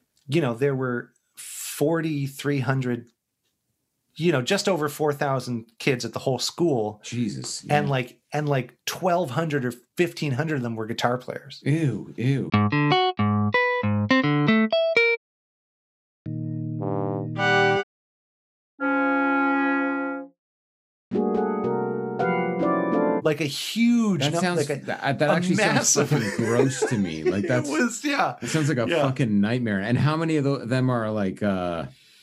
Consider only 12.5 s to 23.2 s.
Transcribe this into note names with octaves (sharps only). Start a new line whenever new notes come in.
G#2
D3
F#4
G#2
B4
G#2
C4
D3
A3
E5
A#4
A#2 D#3
G2
G3 G4 F#5
F3 C#4
G3 A3 A#3 D4 F#4 G#4
G#4 A4 F#5
C3 F#4 A#4
F3 F#3 G4 B4 F5 F#5
C#4 D#4 E4 F#4 C5 D5
A3 C4 D4 A4 C5 F5